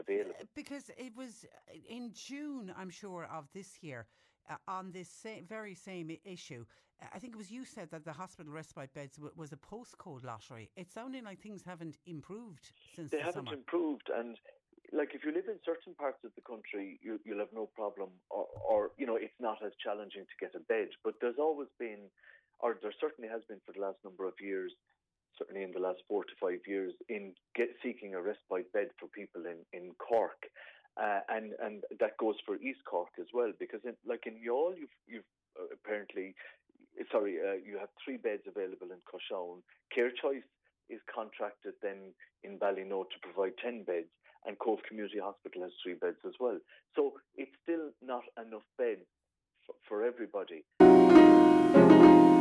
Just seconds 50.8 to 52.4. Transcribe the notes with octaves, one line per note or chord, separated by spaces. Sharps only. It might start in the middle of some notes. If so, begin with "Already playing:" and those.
Already playing: C3 F#3 D#4 F4 F#4
F4
D#4
C3 F3 G#3 C#4
D#4
F4
D#4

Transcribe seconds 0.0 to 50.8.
available. Because it was in June, I'm sure, of this year. Uh, on this same, very same issue, I think it was you said that the hospital respite beds w- was a postcode lottery. It's sounding like things haven't improved since they the haven't summer. improved, and like if you live in certain parts of the country, you, will have no problem, or, or, you know it's not as challenging to get a bed. But there's always been, or there certainly has been for the last number of years, certainly in the last four to five years, in get, seeking a respite bed for people in in Cork, uh, and and that goes for East Cork as well, because in, like in Youghal, you've you've uh, apparently, sorry, uh, you have three beds available in Coshown. Care Choice is contracted then in Ballynoe to provide 10 beds, and Cobh Community Hospital has three beds as well. So it's still not enough beds for, for everybody.